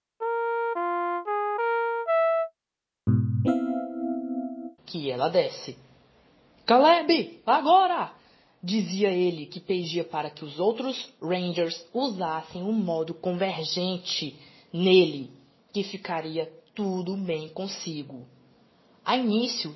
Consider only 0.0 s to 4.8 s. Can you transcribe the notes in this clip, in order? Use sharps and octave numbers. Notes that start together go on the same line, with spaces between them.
A#4
F4
G#4
A#4
E5
G#2 B2
B3 C4 E4 E5 F5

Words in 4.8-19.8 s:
que ela desse. Caleb, agora! Dizia ele, que pedia para que os outros Rangers usassem um modo convergente nele, que ficaria tudo bem consigo. A início,